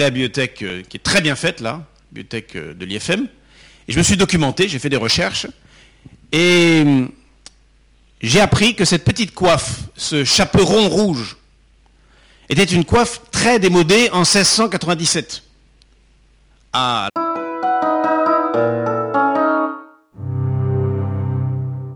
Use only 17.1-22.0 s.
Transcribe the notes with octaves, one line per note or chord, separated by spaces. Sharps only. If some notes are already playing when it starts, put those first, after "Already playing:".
E4
B4
F#5
D#4
D#4
E4
A#2
A4
C#4
D#4
G2 C3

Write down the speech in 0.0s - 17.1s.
à la bibliothèque euh, qui est très bien faite, là, bibliothèque euh, de l'IFM. Et je me suis documenté, j'ai fait des recherches. Et hum, j'ai appris que cette petite coiffe, ce chaperon rouge, était une coiffe très démodée en 1697, à